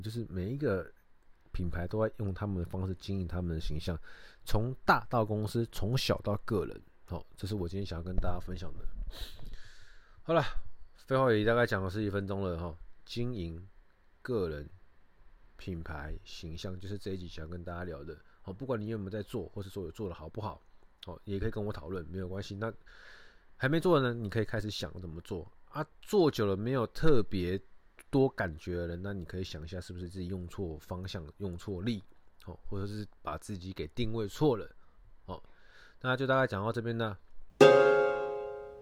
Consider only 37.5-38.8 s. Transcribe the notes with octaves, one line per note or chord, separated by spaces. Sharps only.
G#4 C5 C#5 F5